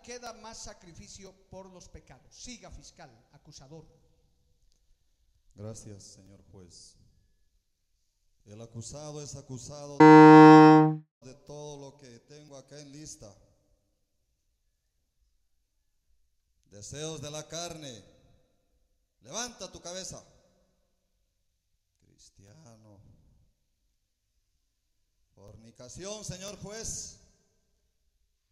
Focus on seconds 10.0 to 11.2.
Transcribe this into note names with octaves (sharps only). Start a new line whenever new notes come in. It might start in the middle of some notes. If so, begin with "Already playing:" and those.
Already playing: D#3